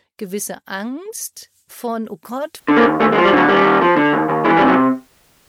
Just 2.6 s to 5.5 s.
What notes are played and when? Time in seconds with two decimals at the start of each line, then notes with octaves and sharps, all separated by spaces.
2.68 D3
2.77 A#3
2.84 D#2
3.00 D#2 A3
3.12 G#3
3.17 F3
3.25 G3
3.33 D3 F#3
3.48 D#2 G3
3.64 D#2
3.81 F3
3.97 D3
4.13 D#2
4.29 D#2
4.45 E3 G#3
4.57 G3
4.61 C3
4.68 F#3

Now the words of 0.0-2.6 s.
gewisse Angst von, oh Gott,